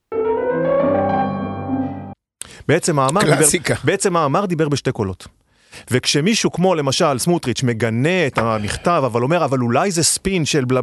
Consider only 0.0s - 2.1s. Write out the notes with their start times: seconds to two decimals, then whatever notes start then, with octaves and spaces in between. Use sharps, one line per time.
0.12 A4
0.25 A#4
0.37 B4
0.50 E3 C5
0.65 C#5
0.80 G2 D5
0.94 G5
1.09 G1 G5
1.39 G1
1.68 C#3